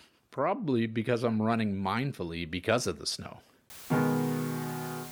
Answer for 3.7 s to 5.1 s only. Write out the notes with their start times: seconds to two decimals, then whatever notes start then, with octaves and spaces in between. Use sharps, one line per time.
3.90 B2 D#3 G#3 B3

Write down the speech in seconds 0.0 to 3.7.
Probably because I'm running mindfully because of the snow.